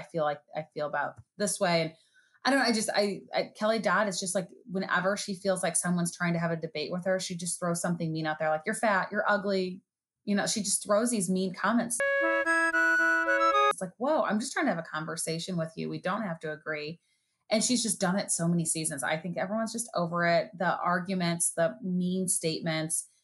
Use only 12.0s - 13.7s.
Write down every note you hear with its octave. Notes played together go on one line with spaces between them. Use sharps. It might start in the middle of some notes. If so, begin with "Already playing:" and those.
Already playing: C#5
E4
E4 G#6
E4 F#6
E4
C#5 F#6
E6
G#4 D#6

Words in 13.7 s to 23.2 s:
It's like, whoa, I'm just trying to have a conversation with you. We don't have to agree. And she's just done it so many seasons. I think everyone's just over it. The arguments, the mean statements,